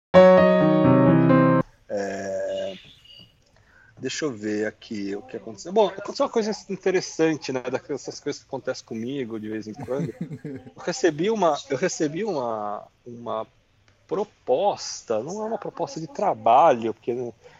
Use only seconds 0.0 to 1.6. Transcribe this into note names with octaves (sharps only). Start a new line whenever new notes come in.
F#3 C#5
F#3 D#5
D#3
C3
E3
C4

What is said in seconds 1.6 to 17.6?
É... Deixa eu ver aqui o que aconteceu. Bom, aconteceu uma coisa interessante, né? Dessas coisas que acontecem comigo de vez em quando. Eu recebi uma, eu recebi uma, uma proposta, não é uma proposta de trabalho, porque não,